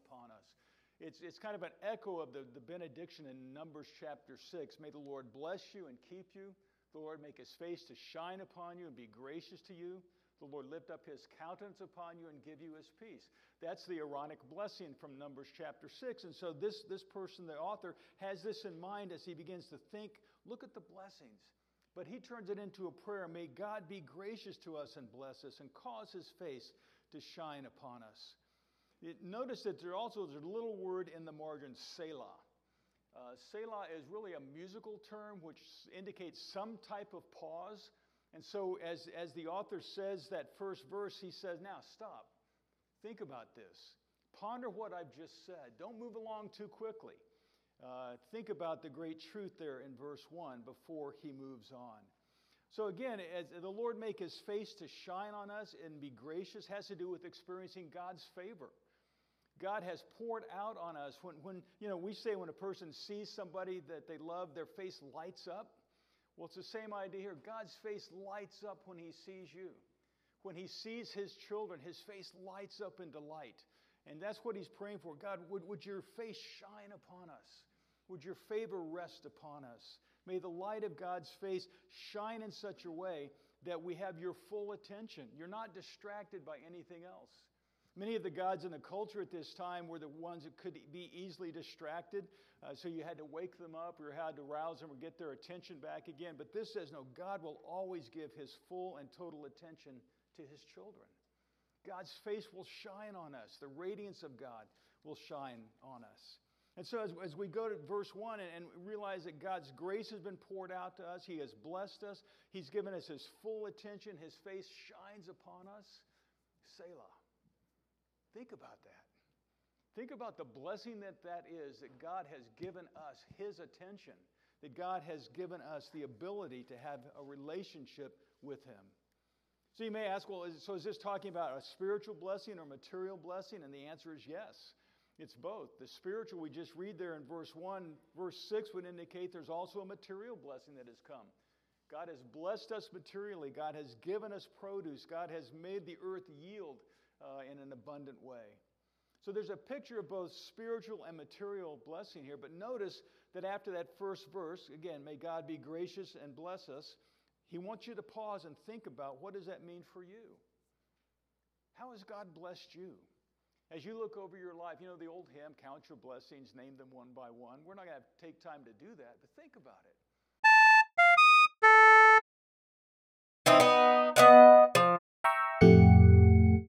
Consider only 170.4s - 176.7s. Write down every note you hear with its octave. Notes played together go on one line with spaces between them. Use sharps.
A5
F5
D#6
A4
E3 C4 D#4
B3 D#4
B3 D#5 F#5
F3
E5 G5 A#5 C#6 E6
F2 A2 A3 G4 F#5 C#7